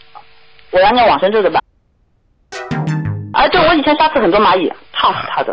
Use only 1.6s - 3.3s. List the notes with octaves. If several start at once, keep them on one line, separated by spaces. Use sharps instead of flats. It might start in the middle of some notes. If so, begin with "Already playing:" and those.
F#4 G4 B4 D#5 E5
D3 D#3 G3 A#3 C4
D#3 A5
G#2